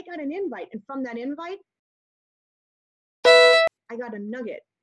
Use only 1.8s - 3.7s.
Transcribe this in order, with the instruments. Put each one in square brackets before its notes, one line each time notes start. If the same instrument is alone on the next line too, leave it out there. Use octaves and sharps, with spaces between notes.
[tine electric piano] B4 [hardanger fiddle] E5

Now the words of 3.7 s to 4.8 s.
I got a nugget.